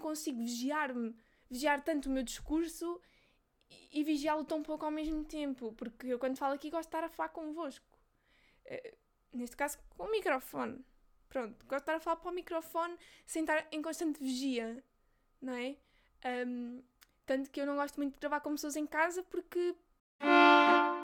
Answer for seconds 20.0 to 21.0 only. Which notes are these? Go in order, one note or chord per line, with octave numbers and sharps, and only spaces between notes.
D4 F4